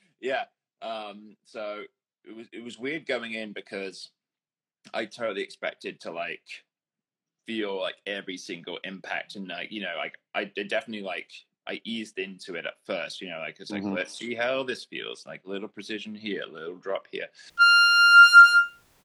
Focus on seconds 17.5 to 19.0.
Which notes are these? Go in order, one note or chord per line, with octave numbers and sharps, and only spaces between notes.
F6